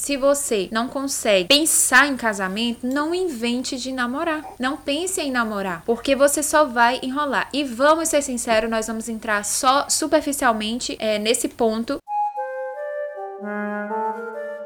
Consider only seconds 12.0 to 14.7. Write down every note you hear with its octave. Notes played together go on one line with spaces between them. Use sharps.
G#5
C5
D5
G4
G#3
A3
A#4
D5